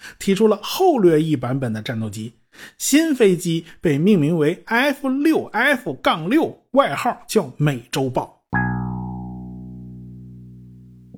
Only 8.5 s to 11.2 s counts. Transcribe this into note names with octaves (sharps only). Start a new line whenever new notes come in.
B1 G#5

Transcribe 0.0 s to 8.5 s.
提出了后掠翼版本的战斗机。新飞机被命名为 F6F-6，外号叫美洲豹。